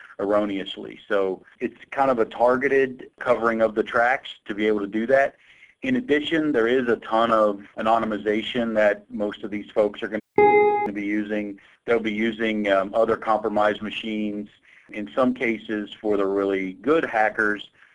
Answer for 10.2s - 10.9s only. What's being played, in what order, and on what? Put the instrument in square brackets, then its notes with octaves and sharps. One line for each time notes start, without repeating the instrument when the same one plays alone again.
[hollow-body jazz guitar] G#4